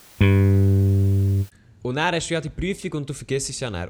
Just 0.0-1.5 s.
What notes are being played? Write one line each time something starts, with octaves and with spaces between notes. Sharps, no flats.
G2